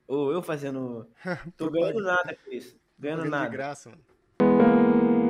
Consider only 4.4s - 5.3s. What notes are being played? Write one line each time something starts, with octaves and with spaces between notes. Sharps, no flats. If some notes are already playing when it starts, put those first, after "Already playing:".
Already playing: E3 G#3 B3
A#3